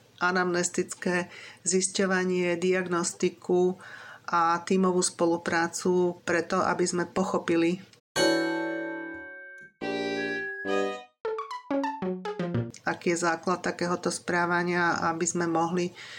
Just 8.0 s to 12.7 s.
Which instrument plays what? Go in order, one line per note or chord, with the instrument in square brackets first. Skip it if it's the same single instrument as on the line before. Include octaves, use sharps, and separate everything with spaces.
[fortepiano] E3 D4 A4 [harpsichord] F#4 C#5 F#5 [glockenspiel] G6 C#7
[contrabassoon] A#1 [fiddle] G4
[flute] G#6
[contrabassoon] G2 [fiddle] B3 D#5
[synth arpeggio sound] A4
C#6
B5
C#4
A5
F#3
G#4
F3
A#2